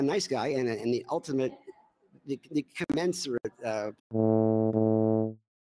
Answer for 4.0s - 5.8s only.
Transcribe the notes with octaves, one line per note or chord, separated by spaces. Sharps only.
A2
A2